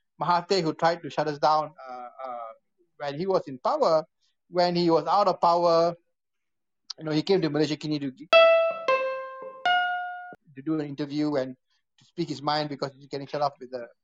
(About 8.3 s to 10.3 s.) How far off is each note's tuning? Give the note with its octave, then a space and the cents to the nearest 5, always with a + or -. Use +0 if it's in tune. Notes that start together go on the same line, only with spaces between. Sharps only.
E5 +0
C5 +10
F5 +45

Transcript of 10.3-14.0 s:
to do an interview and to speak his mind because he's getting shut off with the